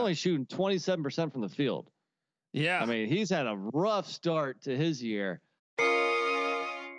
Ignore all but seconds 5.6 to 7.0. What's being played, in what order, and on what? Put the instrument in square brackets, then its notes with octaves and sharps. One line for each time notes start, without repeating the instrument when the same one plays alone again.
[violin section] C#4 F4 D#5 [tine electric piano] A#4 [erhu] D#6 [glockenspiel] C7 C#7